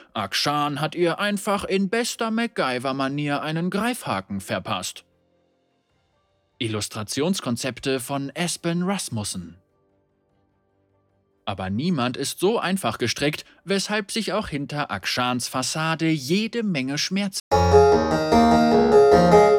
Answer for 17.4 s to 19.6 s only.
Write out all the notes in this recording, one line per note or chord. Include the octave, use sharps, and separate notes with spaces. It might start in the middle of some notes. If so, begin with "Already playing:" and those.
F2 C#4
C#3
D#2
D#3
D#2 A#3
D#3
C#2
C#3
D#2 F3
C#3 G#3